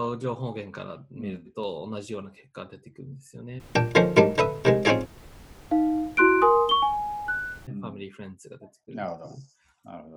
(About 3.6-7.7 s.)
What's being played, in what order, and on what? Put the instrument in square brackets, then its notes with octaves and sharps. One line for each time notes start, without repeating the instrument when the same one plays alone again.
[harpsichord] A#2 D4 G5
D3 D#3 F3 A#3 C#4 C5
G#2 D#3 F#3 G3 A#3 D4
D3 B4 E5 D#6
C3 D#3 G#3
C4 C#4 D#4 F4 G#4 D5
[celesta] D#4 F5
E4 F#4 C6 F#6 D7
A#4 G#5 C6 D#6
C#6 G7
G#5
F#6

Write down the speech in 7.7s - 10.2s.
うんファミリーフレンズが出てくる。なるほどなるほど。